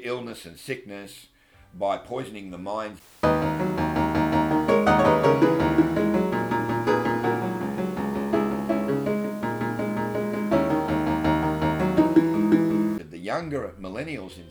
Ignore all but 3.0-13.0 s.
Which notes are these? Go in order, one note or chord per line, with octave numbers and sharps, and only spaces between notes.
D#2 B4 D#5
D#2
F#3
D#2
D#2
D#2
D#2
D#3
G#3 A#4 C#5
D#2 D#5 F#5
C#5
D#2 B4 D#5
C#3 A#4 C#5
E3 G#4 B4
D#2
E3
G#3
F#3
A#2
A#2
A#2
A#2 G#4 B4
A#2
A#2 F#4 A#4
F#3
C#2
F#3
C#2
C#2
C#2 E4 G#4
C#2
C#2 C#4 E4
C#3
G#3
G#3
A#2
A#2
G#3
A#2
G#3
G#3
D#2 C#4 E4
D#3
D#2
D#2
D#2
D#3
D#2
F#3
E3 D#4
E3
G#2
E3
G#2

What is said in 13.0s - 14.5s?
of the younger millennials in